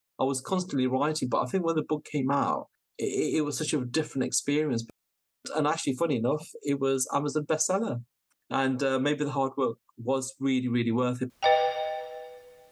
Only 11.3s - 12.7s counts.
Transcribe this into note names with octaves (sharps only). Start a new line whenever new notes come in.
B4 D#5 G5